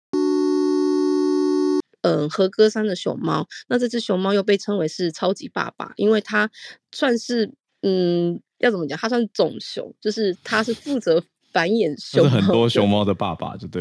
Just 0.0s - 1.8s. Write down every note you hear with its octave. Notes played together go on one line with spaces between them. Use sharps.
D4 F#4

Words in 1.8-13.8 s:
嗯和歌山的熊猫。那这只熊猫又被称为是超级爸爸，因为它算是嗯要怎么讲？它算种熊，就是它是负责繁衍 熊猫，很多熊猫的爸爸，就对。